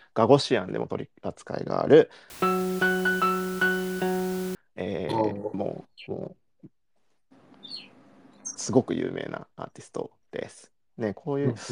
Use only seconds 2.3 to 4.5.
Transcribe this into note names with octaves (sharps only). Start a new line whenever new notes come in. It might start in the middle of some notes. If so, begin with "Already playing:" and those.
F#3 E6
F#3 F#6
F#6
F#3 E6
F#3 F#6
F#3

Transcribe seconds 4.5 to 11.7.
えー。もう、もう、すごく有名なアーティストです。ね、こういう、